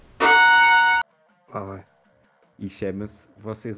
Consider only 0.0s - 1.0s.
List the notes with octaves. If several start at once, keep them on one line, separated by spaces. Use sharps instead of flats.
F#5 A#5